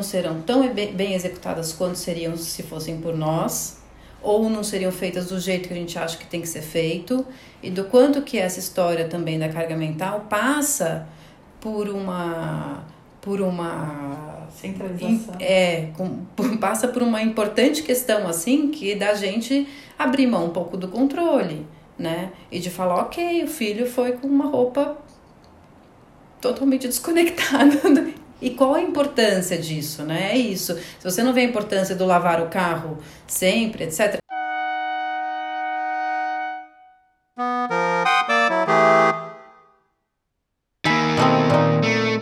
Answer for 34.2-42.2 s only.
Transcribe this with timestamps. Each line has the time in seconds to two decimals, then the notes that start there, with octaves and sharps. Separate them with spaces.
34.31 D#4 F#5
37.38 B3
37.70 F3 A#4
38.05 F#5 G5 C6 D#6
38.29 A#3 D5 D6 E6
38.49 F#3 E4
38.67 E3 A3 G4 G#4
40.85 D#3 A#3 E5 G#5 B5
41.17 B2 A3 C4
41.50 A#2 D#4
41.83 A3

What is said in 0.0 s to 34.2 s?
serão tão bem executadas quanto seriam se fossem por nós, ou não seriam feitas do jeito que a gente acha que tem que ser feito, e do quanto que essa história também da carga mental passa por uma por uma centralização. É, com, passa por uma importante questão assim que da gente abrir mão um pouco do controle, né? E de falar, ok, o filho foi com uma roupa totalmente desconectada E qual a importância disso, né? É isso. Se você não vê a importância do lavar o carro sempre, etc.